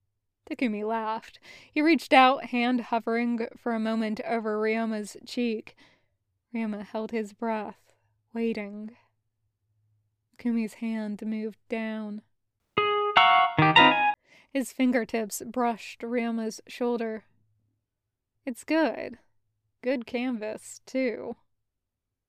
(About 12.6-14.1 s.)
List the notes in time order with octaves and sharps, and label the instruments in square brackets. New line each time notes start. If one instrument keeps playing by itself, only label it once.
[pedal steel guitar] G#4
F5 F#5 A#5 C#6 E6
D#3 G4
C4 D#4 F4 B4 A#5
G#5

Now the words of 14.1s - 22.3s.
His fingertips brushed Ryoma's shoulder. It's good. Good canvas, too.